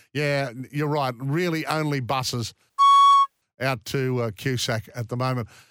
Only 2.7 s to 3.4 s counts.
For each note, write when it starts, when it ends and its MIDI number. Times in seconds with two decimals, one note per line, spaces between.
2.79 3.22 85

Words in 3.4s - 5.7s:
out to uh, QSAC at the moment.